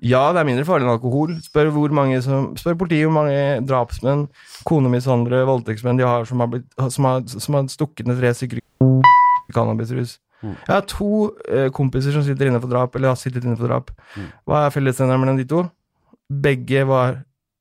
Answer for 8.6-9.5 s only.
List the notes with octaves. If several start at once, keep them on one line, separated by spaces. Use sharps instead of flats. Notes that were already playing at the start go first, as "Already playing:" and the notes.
C3
B5